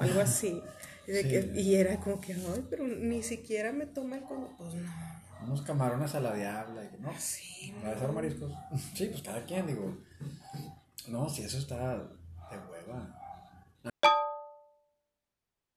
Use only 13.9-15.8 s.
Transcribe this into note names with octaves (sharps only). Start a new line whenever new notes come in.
D5 A5 D#6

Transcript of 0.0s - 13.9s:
algo así. Y, de Sí. que- y era como que, ay, pero ni siquiera me toma el con... Pues no. Unos camarones a la diabla. Y, ¿no? Sí, ¿Va a hacer mariscos? Sí, pues cada quien, digo. No, si eso está de hueva. A